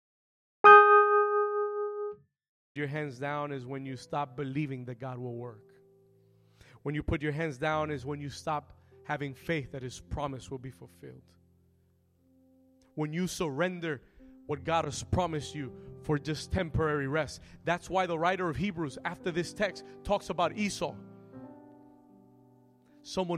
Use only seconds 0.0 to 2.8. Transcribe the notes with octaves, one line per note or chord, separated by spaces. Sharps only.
G#4 D#6 G6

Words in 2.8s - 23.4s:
your hands down, is when you stop believing that God will work. When you put your hands down, is when you stop having faith that His promise will be fulfilled. When you surrender what God has promised you for just temporary rest. That's why the writer of Hebrews, after this text, talks about Esau someone